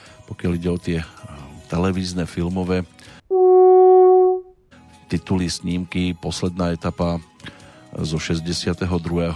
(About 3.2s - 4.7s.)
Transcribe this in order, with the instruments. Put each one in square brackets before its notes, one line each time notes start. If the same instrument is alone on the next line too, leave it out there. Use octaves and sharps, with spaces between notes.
[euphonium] F#4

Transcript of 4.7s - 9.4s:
tituly, snímky, posledná etapa eh, zo 62.